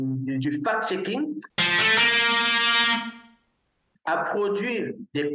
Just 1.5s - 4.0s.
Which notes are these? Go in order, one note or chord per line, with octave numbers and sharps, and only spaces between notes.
F3
A3
A#3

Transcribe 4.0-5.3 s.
à produire des